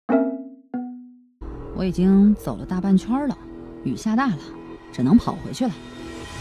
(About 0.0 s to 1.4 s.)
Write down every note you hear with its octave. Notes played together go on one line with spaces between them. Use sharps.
A#3 C4 C#4 A#4 E5
B3